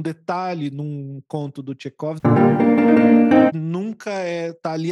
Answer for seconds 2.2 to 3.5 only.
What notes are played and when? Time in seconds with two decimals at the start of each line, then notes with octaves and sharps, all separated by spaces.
2.24 A#2 D3
2.36 G3 A#3
2.60 A#3 D4
2.78 A#3 D4
2.88 D#4
2.97 A#3 D4
3.31 C4 D#4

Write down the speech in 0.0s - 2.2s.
detalhe num conto do Chekhov